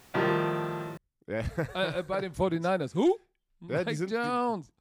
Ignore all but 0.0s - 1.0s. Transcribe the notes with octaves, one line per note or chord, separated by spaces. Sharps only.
A2 D#3 F3 G3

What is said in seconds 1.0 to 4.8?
ja, Äh, äh, bei den 49ers, Who? Ja, die Mike sind- die- Jones.